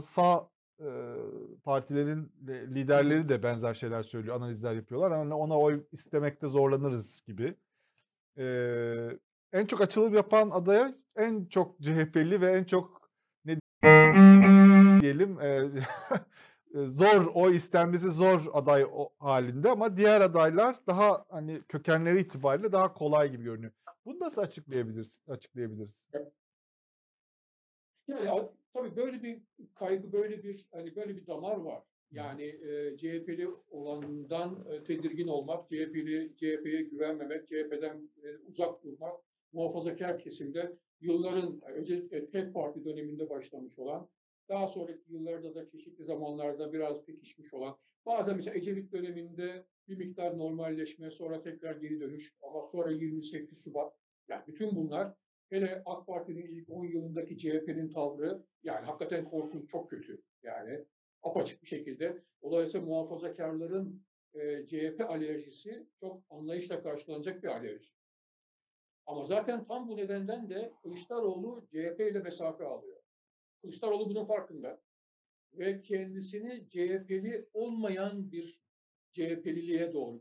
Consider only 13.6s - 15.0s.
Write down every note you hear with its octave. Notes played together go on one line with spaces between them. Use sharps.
D#3
G3
G3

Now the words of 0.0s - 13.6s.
sağ e, partilerin liderleri de benzer şeyler söylüyor, analizler yapıyorlar. Yani ona oy istemekte zorlanırız gibi. E, en çok açılım yapan adaya en çok CHP'li ve en çok ne